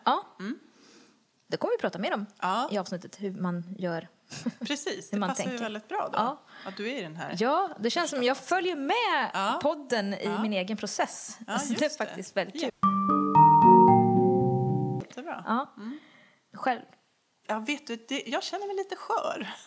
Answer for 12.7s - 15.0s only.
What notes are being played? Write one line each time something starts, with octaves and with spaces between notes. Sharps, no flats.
G3 D6
D4 A4 D#6
D#3 A#5
F#3 A#3 F#4 A#5
A#2 G5
G3 C4 F#4
C3
D#3 G3 D4